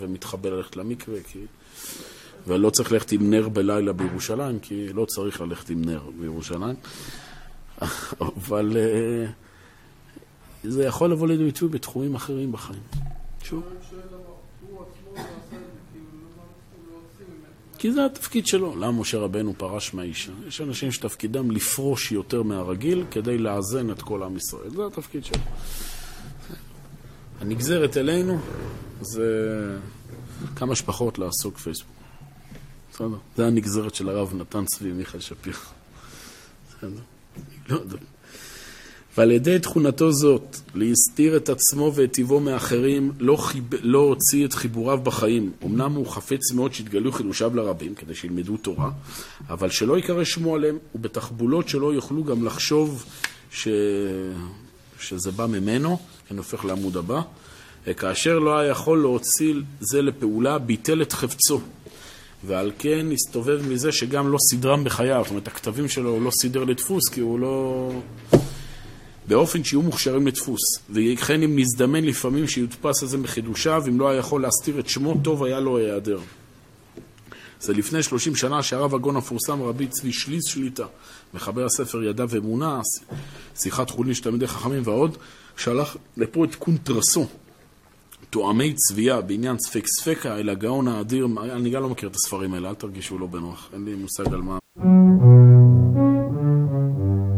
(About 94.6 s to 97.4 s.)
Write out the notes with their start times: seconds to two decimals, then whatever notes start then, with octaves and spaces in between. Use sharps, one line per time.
94.80 F#3
95.18 B2
95.64 F#2
95.97 C#4
96.30 D3
96.68 C#3
96.98 G2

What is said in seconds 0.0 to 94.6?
ומתחבא ללכת למקווה, כי... ולא צריך ללכת עם נר בלילה בירושלים, כי לא צריך ללכת עם נר בירושלים. אבל אה, זה יכול לבוא לידי ביטוי בתחומים אחרים בחיים. שוב. כי זה התפקיד שלו. למה משה רבנו פרש מהאישה? יש אנשים שתפקידם לפרוש יותר מהרגיל כדי לאזן את כל עם ישראל. זה התפקיד שלו. הנגזרת אלינו זה כמה שפחות לעסוק פייסבוק. בסדר. זה הנגזרת של הרב נתן צבי מיכאל שפיר. בסדר. ועל ידי תכונתו זאת, להסתיר את עצמו ואת טיבו מאחרים, לא, חיב... לא הוציא את חיבוריו בחיים. אמנם הוא חפץ מאוד שיתגלו חידושיו לרבים, כדי שילמדו תורה, אבל שלא יקרא שמו עליהם, ובתחבולות שלא יוכלו גם לחשוב ש... שזה בא ממנו, אני הופך לעמוד הבא. כאשר לא היה יכול להוציא זה לפעולה, ביטל את חפצו. ועל כן הסתובב מזה שגם לא סידרם בחייו. זאת אומרת, הכתבים שלו לא סידר לדפוס, כי הוא לא... באופן שיהיו מוכשרים לדפוס, וכן אם נזדמן לפעמים שיודפס איזה מחידושיו, אם לא היה יכול להסתיר את שמו, טוב היה לו היעדר. זה לפני 30 שנה שהרב הגאון המפורסם רבי צבי שליס שליטה, מחבר הספר ידע ואמונה, שיחת חולין של תלמידי חכמים ועוד, שלח לפה את קונטרסו, תאומי צביה בעניין ספק ספיקא אל הגאון האדיר, אני גם לא מכיר את הספרים האלה, אל תרגישו לא בנוח, אין לי מושג על מה